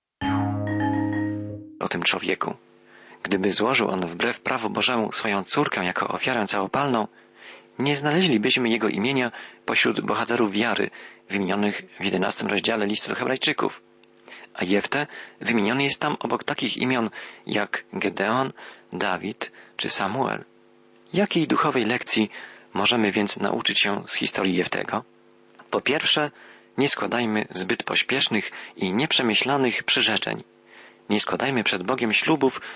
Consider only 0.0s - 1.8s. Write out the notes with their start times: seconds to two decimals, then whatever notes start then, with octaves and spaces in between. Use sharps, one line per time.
0.21 G#2 C#4
0.67 D#4
0.80 C#4
0.93 D#4
1.13 D#4